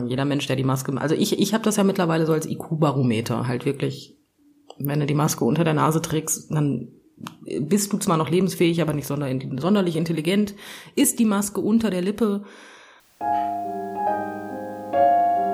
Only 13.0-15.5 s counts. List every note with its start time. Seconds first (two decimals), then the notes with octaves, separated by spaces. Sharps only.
13.21 G#2 F5 G#5
13.64 G3
13.95 G#5
14.06 G#2 D#5 G5
14.50 C4
14.93 G#2 C#5 F5
15.36 G3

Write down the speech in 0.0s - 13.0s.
Jeder Mensch, der die Maske, also ich, ich habe das ja mittlerweile so als IQ-Barometer, halt wirklich, wenn du die Maske unter der Nase trägst, dann bist du zwar noch lebensfähig, aber nicht sonder, sonderlich intelligent. Ist die Maske unter der Lippe,